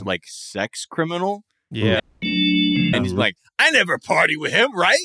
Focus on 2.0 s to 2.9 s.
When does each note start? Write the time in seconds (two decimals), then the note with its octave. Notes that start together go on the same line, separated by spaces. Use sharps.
2.22 F#3 A3 D4
2.76 C#3 F3 A3